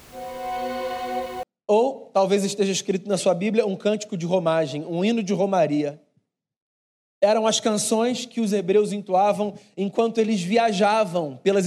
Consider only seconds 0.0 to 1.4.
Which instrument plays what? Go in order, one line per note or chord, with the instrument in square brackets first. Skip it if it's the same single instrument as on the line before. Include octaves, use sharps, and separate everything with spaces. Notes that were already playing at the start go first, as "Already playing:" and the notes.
[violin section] B3 F#4 C5 F#5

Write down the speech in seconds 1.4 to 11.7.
Ou talvez esteja escrito na sua Bíblia um cântico de romagem, um hino de romaria eram as canções que os hebreus entoavam enquanto eles viajavam pelas